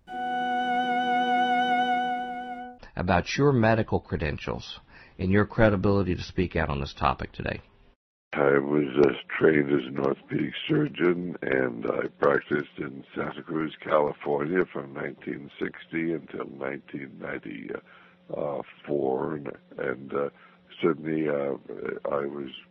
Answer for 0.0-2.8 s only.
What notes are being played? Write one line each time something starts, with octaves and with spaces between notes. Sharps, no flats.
B3 F#5